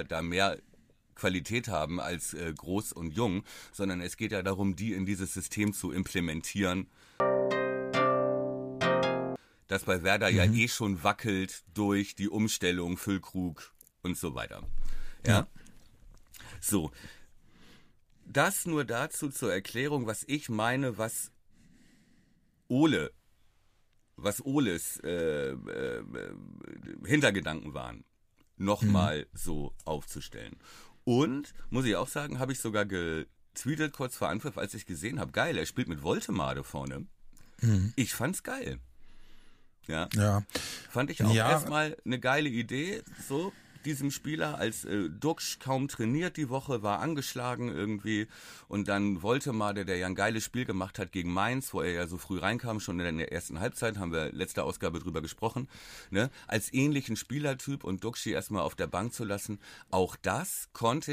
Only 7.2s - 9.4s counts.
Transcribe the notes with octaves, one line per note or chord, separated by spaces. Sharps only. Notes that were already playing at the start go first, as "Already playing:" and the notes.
Already playing: C3 G3 D4 A#4 D5
C5 D#5
C3 G3 D4 D5 F5
C3 F3 A#3 D#4 D#5 G5
F5 G#5